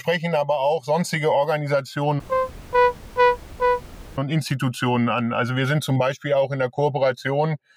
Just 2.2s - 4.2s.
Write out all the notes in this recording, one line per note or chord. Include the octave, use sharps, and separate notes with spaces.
C5
B4
B4
B4